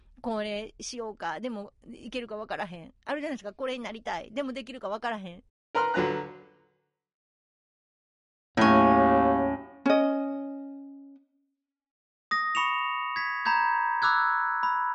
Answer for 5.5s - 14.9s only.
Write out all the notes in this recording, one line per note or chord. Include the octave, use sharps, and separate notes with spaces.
A#4 B4 A#5 C6 F6
D3 F#3 B4 A#5 F#6
D#2 A2 F#3 C#4
C#4 D#5
D#6 A#6
B5 C#6 C#7 E7 F7
G#6 B6
A#5 B5 G6 G#6
B5 D6 E6 F#6 G#6
B5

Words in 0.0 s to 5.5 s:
これしようか、でもいけるかわからへん。あるじゃないですか、これになりたい。でもできるかわからへん。